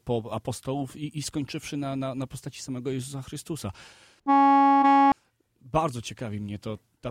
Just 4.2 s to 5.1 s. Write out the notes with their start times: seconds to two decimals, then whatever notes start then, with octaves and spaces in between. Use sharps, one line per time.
4.28 C#4
4.84 C#4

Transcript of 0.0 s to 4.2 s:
po apostołów i, i skończywszy na, na, na postaci samego Jezusa Chrystusa.